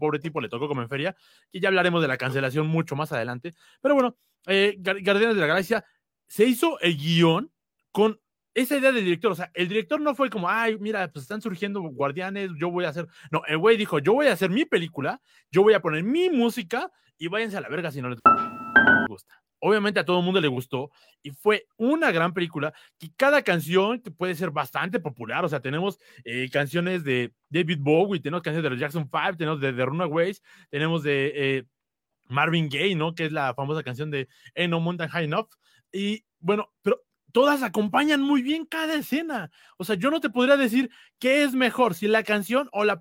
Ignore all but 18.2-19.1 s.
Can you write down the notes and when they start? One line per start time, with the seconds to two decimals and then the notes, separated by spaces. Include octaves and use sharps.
18.26 E6
18.76 G6
18.87 F#6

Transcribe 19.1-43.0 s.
gusta. Obviamente a todo el mundo le gustó y fue una gran película que cada canción puede ser bastante popular, o sea, tenemos eh, canciones de David Bowie, tenemos canciones de los Jackson 5, tenemos de The Runaways, tenemos de eh, Marvin Gaye, ¿no? Que es la famosa canción de Ain't No Mountain High Enough. Y bueno, pero todas acompañan muy bien cada escena. O sea, yo no te podría decir qué es mejor, si la canción o la